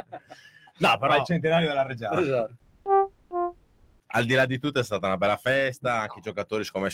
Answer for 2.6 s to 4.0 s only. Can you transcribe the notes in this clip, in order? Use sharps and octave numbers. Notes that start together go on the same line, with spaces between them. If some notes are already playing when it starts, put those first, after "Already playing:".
G4
F4